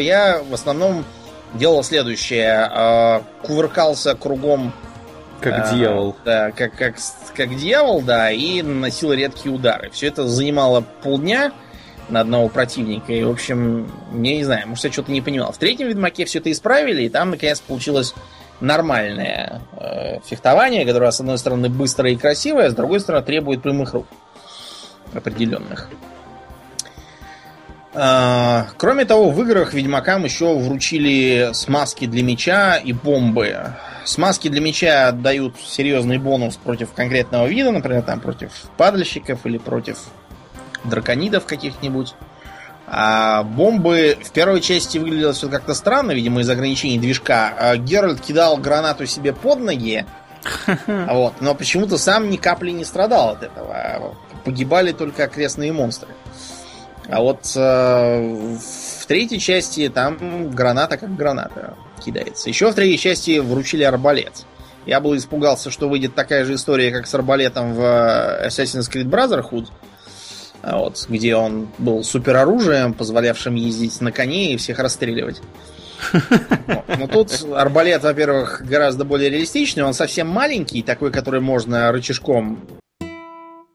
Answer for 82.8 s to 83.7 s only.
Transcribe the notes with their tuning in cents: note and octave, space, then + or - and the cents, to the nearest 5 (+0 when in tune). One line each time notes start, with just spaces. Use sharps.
E4 +10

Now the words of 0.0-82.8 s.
я в основном делал следующее. Э, кувыркался кругом как э, дьявол. Да, как, как, как дьявол, да, и наносил редкие удары. Все это занимало полдня на одного противника. И, в общем, я не знаю, может, я что-то не понимал. В третьем Ведьмаке все это исправили, и там, наконец, получилось нормальное э, фехтование, которое, с одной стороны, быстрое и красивое, а с другой стороны, требует прямых рук определенных. Э, кроме того, в играх Ведьмакам еще вручили смазки для меча и бомбы. Смазки для меча дают серьезный бонус против конкретного вида, например, там против падальщиков или против драконидов каких-нибудь. А бомбы в первой части выглядело все как-то странно, видимо, из ограничений движка. А Геральт кидал гранату себе под ноги, вот, но почему-то сам ни капли не страдал от этого. Погибали только окрестные монстры. А вот э, в третьей части там граната как граната кидается. Еще в третьей части вручили арбалет. Я был испугался, что выйдет такая же история, как с арбалетом в Assassin's Creed Brotherhood, вот, где он был супероружием, позволявшим ездить на коне и всех расстреливать. Но тут арбалет, во-первых, гораздо более реалистичный. Он совсем маленький, такой, который можно рычажком